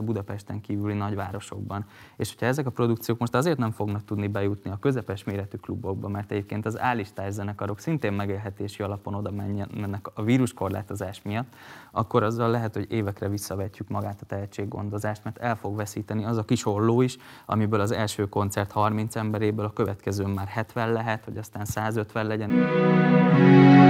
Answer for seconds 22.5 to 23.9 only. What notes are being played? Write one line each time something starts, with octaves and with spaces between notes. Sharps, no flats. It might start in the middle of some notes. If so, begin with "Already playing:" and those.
Already playing: D#3 F#3 B3
C#3 F#3 C#4 F#4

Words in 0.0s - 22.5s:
a Budapesten kívüli nagyvárosokban. És hogyha ezek a produkciók most azért nem fognak tudni bejutni a közepes méretű klubokba, mert egyébként az állistás zenekarok szintén megélhetési alapon oda mennek a víruskorlátozás miatt, akkor azzal lehet, hogy évekre visszavetjük magát a tehetséggondozást, mert el fog veszíteni az a kis olló is, amiből az első koncert 30 emberéből a következő már 70 lehet, hogy aztán 150 legyen,